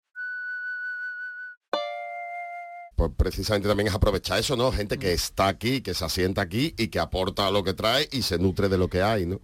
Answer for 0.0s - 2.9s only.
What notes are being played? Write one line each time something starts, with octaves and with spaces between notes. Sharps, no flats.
F#6
D5 F5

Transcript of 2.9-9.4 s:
Pues precisamente también es aprovechar eso, ¿no? Gente que está aquí, que se asienta aquí y que aporta lo que trae y se nutre de lo que hay, ¿no?